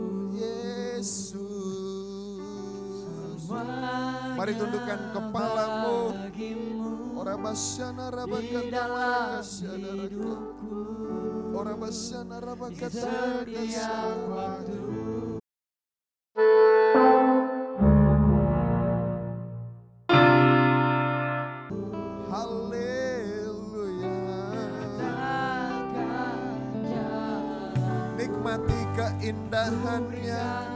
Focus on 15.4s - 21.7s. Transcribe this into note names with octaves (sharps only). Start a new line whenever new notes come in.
A3 A4 B4
C4
D2 G#3
A#1 A#2
C3 D4 F4